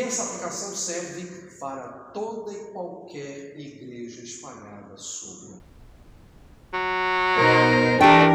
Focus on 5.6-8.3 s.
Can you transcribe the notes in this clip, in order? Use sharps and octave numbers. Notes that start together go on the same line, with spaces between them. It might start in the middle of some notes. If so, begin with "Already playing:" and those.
F#3
B2 D#4 A#4 C5
E3 A3 D4 G4 A#4 G5